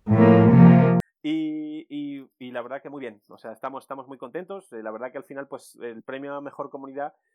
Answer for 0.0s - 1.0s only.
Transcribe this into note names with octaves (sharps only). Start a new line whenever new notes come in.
A2 F3 A#3
C3 F3 A#3